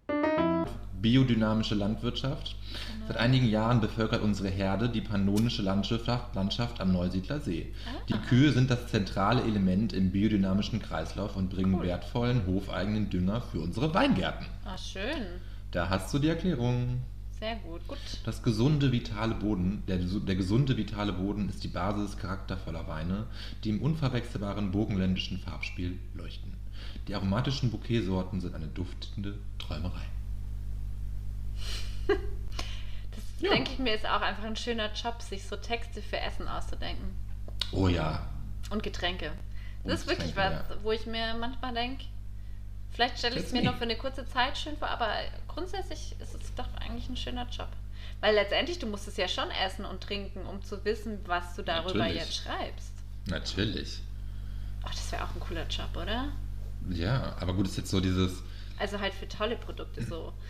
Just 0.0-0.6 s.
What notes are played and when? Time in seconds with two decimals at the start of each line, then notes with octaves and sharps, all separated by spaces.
0.09 D4
0.23 D#4
0.37 F2 E4